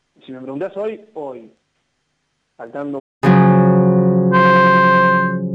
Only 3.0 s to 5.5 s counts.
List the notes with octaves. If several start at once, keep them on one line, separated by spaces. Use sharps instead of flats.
C#3 F3 F#3
C5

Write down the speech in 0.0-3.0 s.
si me preguntas hoy, hoy, faltando